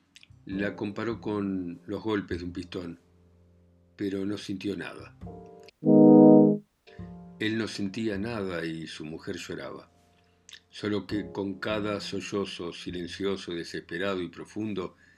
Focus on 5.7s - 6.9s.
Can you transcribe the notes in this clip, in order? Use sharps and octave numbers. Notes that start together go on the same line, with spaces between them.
D#3 G#3 B3 D#4